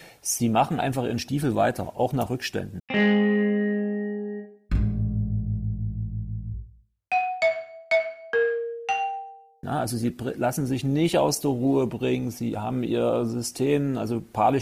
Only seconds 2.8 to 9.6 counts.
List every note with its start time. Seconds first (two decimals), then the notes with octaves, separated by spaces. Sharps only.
2.90 G#3 C4
4.71 A1 G#2
7.12 F#5
7.42 E5
7.91 E5
8.33 A#4
8.89 G5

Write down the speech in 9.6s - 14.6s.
Ne? Also sie lassen sich nicht aus der Ruhe bringen, sie haben ihr System, also Pale